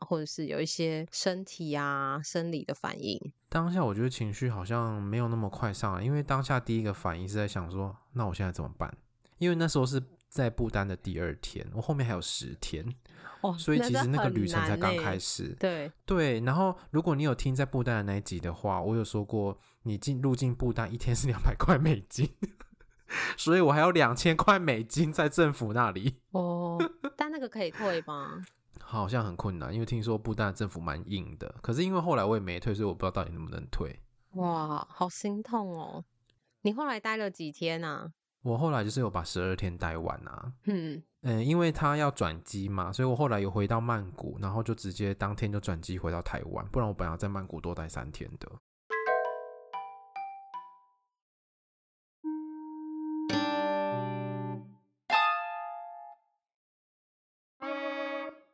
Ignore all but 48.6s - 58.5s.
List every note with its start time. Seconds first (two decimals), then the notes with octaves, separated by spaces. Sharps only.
48.90 A4 C6 G#6 B6
49.06 B4 D#5 E5 F#5 C6 G6
49.25 B5
49.73 G5 B5
50.16 G5
50.54 B5
52.24 D#4
53.29 G3 D4
53.91 B2
55.10 F5 G#5 A5 D#6
57.62 C#4 D#4 C#5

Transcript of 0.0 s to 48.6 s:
或者是有一些身体啊、生理的反应？当下我觉得情绪好像没有那么快上来，因为当下第一个反应是在想说，那我现在怎么办？因为那时候是。在不丹的第二天，我后面还有十天，哦，所以其实那个旅程才刚开始。对对，然后如果你有听在不丹的那一集的话，我有说过，你进入境不丹一天是两百块美金，所以我还有两千块美金在政府那里。哦，但那个可以退吗？好像很困难，因为听说不丹政府蛮硬的。可是因为后来我也没退，所以我不知道到底能不能退。哇，好心痛哦！你后来待了几天啊？我后来就是有把十二天待完啊，嗯嗯，因为他要转机嘛，所以我后来有回到曼谷，然后就直接当天就转机回到台湾，不然我本来要在曼谷多待三天的。